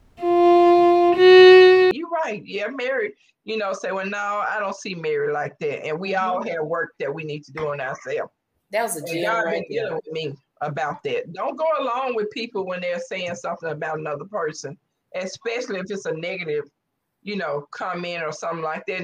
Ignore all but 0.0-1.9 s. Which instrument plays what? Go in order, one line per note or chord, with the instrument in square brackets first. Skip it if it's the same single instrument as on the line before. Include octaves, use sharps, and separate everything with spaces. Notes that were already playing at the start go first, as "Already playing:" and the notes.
[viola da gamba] F4
F#4